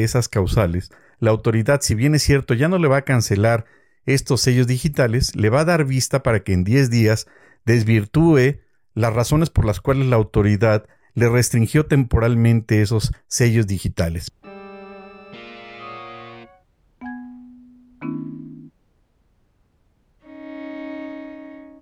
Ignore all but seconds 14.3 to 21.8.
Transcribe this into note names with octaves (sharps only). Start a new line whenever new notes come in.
G3 G#3 D5 E6
A#3 F4
C#5 F#5 C#6 D#6
B3 F#5 G#5 G#6
D#3 A3 B3 C#4 D4 E4
C#4 D#4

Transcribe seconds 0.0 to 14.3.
esas causales, la autoridad, si bien es cierto, ya no le va a cancelar estos sellos digitales, le va a dar vista para que en 10 días desvirtúe las razones por las cuales la autoridad le restringió temporalmente esos sellos digitales.